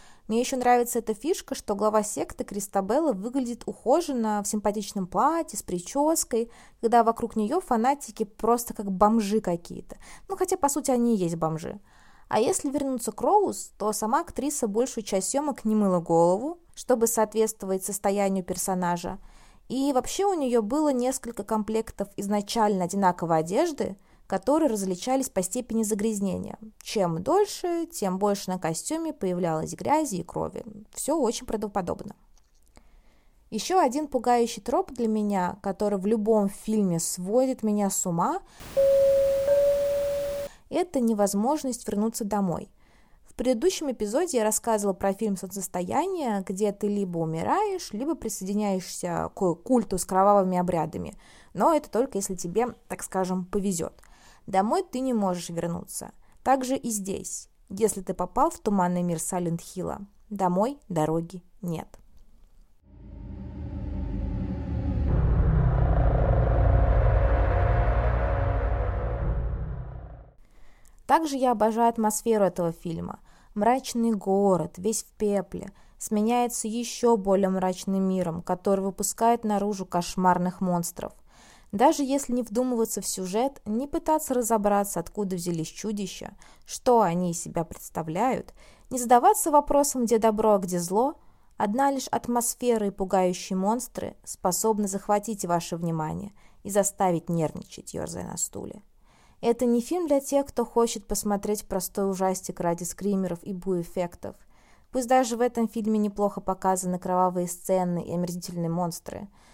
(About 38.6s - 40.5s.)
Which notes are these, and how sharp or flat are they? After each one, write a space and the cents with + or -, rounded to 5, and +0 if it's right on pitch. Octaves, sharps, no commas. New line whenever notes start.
C#5 -15
C#5 +40